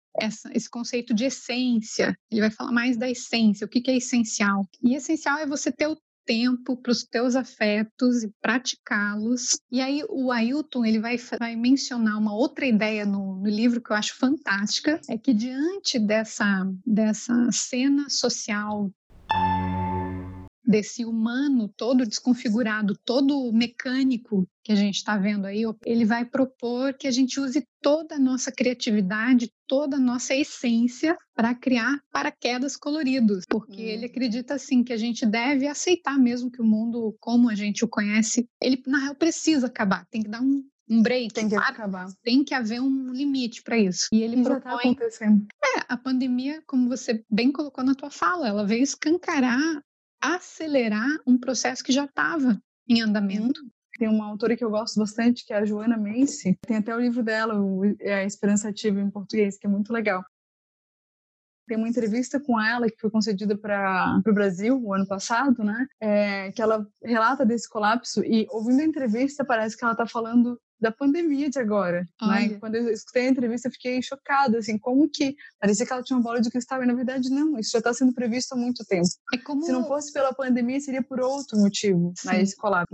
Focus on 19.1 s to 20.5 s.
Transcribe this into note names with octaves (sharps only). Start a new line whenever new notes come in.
F#2 A5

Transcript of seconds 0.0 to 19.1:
essa, esse conceito de essência. Ele vai falar mais da essência, o que, que é essencial. E essencial é você ter o tempo para os teus afetos e praticá-los. E aí o Ailton ele vai, vai mencionar uma outra ideia no, no, livro que eu acho fantástica, é que diante dessa, dessa cena social